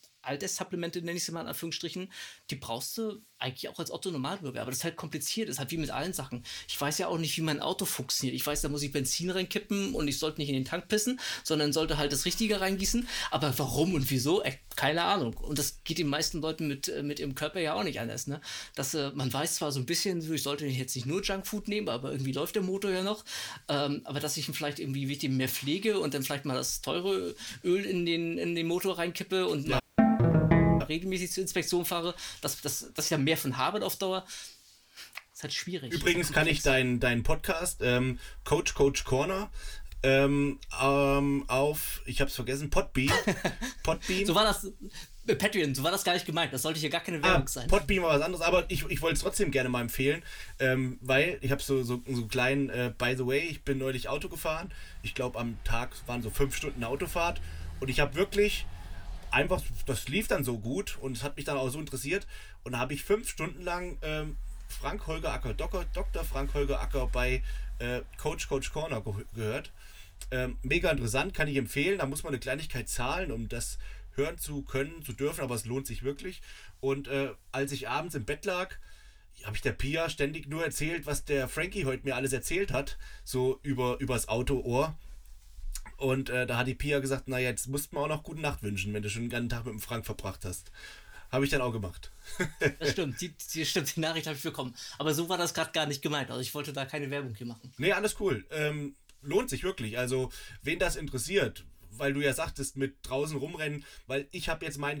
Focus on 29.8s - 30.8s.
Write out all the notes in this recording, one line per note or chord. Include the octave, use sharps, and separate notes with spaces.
A3 C4
A#2 E3
A1 D#3
C2 F2 E3 G#3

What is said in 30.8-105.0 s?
mal regelmäßig zur Inspektion fahre, dass, dass, dass ich ja mehr von habe auf Dauer ist halt schwierig. Übrigens kann ich deinen dein Podcast, ähm, Coach Coach Corner, ähm, ähm, auf, ich hab's vergessen, Podbean. Podbean. so war das, Patreon, so war das gar nicht gemeint. Das sollte hier gar keine Werbung ah, sein. Podbean war was anderes, aber ich, ich wollte es trotzdem gerne mal empfehlen, ähm, weil ich habe so, so, so einen kleinen, äh, by the way, ich bin neulich Auto gefahren. Ich glaube, am Tag waren so fünf Stunden Autofahrt und ich habe wirklich einfach, das lief dann so gut und es hat mich dann auch so interessiert und da habe ich fünf Stunden lang ähm, Frank Holger Acker, Dr. Dr. Frank Holger Acker bei äh, Coach Coach Corner ge gehört. Ähm, mega interessant, kann ich empfehlen. Da muss man eine Kleinigkeit zahlen, um das hören zu können, zu dürfen, aber es lohnt sich wirklich. Und äh, als ich abends im Bett lag, habe ich der Pia ständig nur erzählt, was der Frankie heute mir alles erzählt hat, so über übers Autoohr. Und äh, da hat die Pia gesagt, naja, jetzt musst du mir auch noch gute Nacht wünschen, wenn du schon den ganzen Tag mit dem Frank verbracht hast. Habe ich dann auch gemacht. das stimmt, die, die, stimmt, die Nachricht habe ich bekommen. Aber so war das gerade gar nicht gemeint. Also ich wollte da keine Werbung hier machen. Nee, alles cool. Ähm, lohnt sich wirklich. Also, wen das interessiert, weil du ja sagtest, mit draußen rumrennen, weil ich habe jetzt meinen